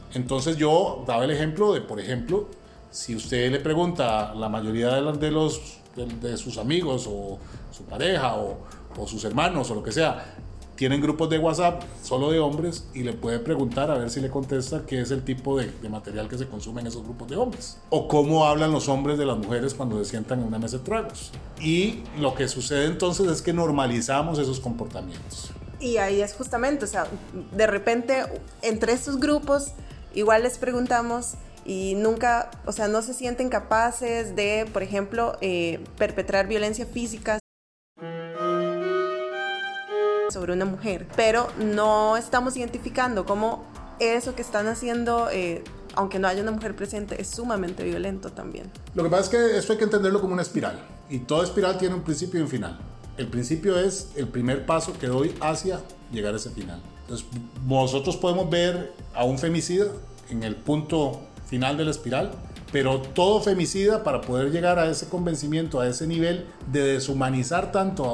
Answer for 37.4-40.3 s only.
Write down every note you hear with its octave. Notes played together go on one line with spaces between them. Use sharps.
E3
F3 D#5
F#4 D#5
G5
G#4 D#5